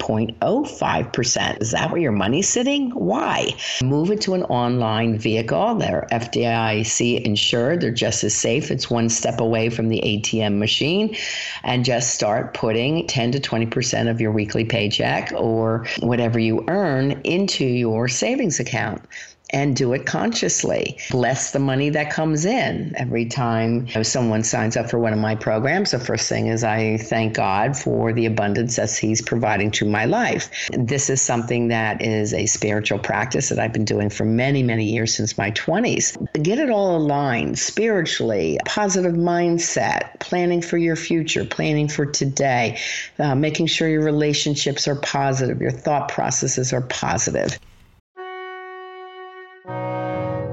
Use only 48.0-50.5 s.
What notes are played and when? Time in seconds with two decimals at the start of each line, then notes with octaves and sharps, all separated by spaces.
48.18 F#4
49.68 B2 F#3 D#4
50.12 E2 G#2 B2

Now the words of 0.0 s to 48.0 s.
0.05%. Is that where your money's sitting? Why? Move it to an online vehicle. They're FDIC insured. They're just as safe. It's one step away from the ATM machine. And just start putting 10 to 20% of your weekly paycheck or whatever you earn into your savings account and do it consciously. Bless the money that comes in every time someone signs up for one of my programs. The first thing is I thank God for the abundance that He's providing to my life. This is something that is a spiritual practice that I've been doing for many, many years since my 20s. Get it all aligned spiritually, positive mindset, planning for your future, planning for today, uh, making sure your relationships are positive, your thought processes are positive.